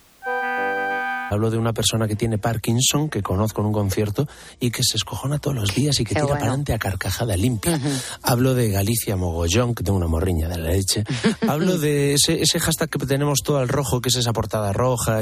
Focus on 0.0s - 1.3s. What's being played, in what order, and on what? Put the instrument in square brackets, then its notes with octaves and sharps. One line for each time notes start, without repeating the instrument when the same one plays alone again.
[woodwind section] B3 G5
B3
G2
B3
B3